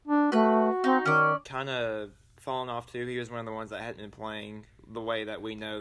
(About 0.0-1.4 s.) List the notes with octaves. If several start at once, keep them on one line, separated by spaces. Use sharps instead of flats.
D4
A3 F#4 B4 F#6
C4 D#4
D#3 C#4 D5